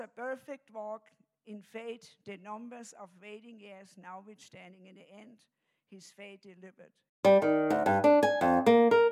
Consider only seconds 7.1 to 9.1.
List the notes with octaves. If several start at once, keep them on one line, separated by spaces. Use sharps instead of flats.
G3
D#3
D2
G2
D4
G#5
F2
A#3
A#4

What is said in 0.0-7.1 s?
a perfect walk in faith, the numbers of waiting years now withstanding in the end, his faith delivered